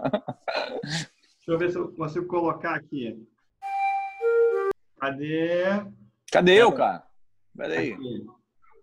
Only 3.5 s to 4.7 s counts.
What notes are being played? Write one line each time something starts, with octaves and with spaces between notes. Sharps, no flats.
G5
A#4
G4